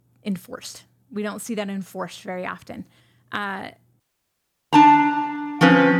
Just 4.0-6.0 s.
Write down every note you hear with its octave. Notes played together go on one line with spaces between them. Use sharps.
D4 A5 A#5
F3 C4 C#4 B4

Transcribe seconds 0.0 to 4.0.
enforced. We don't see that enforced very often. Uh,